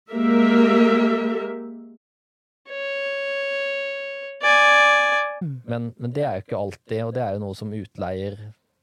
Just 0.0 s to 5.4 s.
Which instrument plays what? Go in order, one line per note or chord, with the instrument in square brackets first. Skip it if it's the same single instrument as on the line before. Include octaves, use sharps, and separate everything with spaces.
[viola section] G#3 A#3 G4 A#4 E5
[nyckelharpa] C#5
D5 G#5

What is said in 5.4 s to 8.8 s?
Men, men det er jo ikke alltid, og det er jo noe som utleier